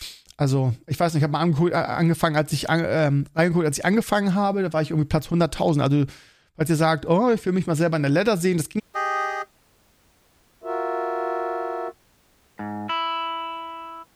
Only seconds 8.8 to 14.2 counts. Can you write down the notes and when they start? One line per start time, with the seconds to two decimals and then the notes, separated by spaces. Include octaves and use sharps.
8.95 G4 G#4 D#5
10.64 F4 F#4 A#4 E5
12.59 G#2
12.89 E4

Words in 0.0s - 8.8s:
Also, ich weiß nicht, ich habe mal angeguckt, äh, angefangen, als ich, ähm, reingeguckt, als ich angefangen habe, da war ich irgendwie Platz 100.000. Also, falls ihr sagt, oh, ich will mich mal selber in der Leather sehen, das ging